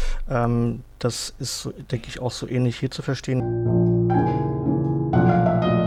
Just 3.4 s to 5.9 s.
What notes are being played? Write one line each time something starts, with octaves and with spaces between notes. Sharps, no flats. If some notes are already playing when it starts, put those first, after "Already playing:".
Already playing: A#1 A#2 F3 G5
A#1 A#2 F3
G5
D#2 C#3 E3 G#5
D#2 C#3 E3
B1 A#2 F3 F#5
F5
E5
A#2 F3 D#5